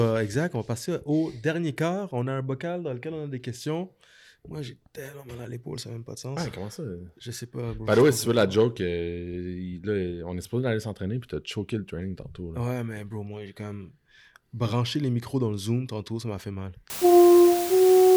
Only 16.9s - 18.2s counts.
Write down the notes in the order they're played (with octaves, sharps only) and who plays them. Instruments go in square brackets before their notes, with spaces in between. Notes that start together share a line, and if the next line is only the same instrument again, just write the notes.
[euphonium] F4
F#4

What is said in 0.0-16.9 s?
euh, exact, on va passer au dernier quart. On a un bocal dans lequel on a des questions. Moi, j'ai tellement mal à l'épaule, ça n'a même pas de sens. Ah, comment ça? Je sais pas. bro. By the way, si tu veux la joke, euh, là, on est supposé aller s'entraîner, puis t'as choqué le training tantôt, là. Ouais, mais bro, moi, j'ai quand même branché les micros dans le Zoom tantôt, ça m'a fait mal.